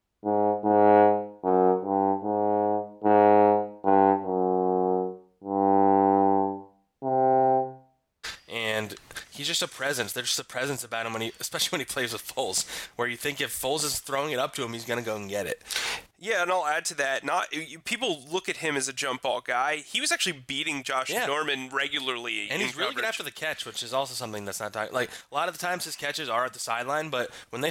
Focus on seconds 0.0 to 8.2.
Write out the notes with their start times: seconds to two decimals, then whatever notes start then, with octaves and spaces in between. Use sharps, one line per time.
0.25 G#2
0.64 G#2
1.44 F#2
1.84 G2
2.24 G#2
3.04 G#2
3.84 G2
4.24 F#2
5.44 G2
7.04 C3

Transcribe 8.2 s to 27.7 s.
and he's just a presence. There's just a presence about him when he, especially when he plays with Foles, where you think if Foles is throwing it up to him, he's gonna go and get it. Yeah, and I'll add to that. Not you- people look at him as a jump ball guy. He was actually beating Josh Yeah. Norman regularly, And he's really good after the catch, which is also something that's not talked. Like a lot of the times, his catches are at the sideline, but when they